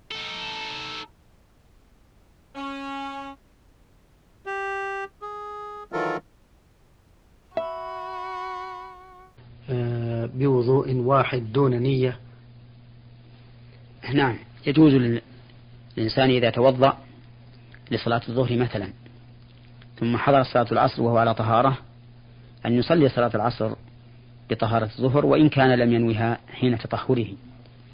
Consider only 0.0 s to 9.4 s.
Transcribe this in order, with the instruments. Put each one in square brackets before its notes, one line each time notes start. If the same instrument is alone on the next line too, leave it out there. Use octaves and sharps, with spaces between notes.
[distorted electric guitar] D#4 A4
[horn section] C#4
[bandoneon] G4
G#4
D#3 E3 F#3 F4 A4 A#4
[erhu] F#4 [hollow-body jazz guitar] E5 [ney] B5